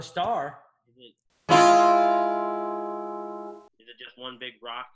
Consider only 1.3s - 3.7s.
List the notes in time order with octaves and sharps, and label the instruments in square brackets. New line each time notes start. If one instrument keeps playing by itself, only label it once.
[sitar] G#3 E4 F4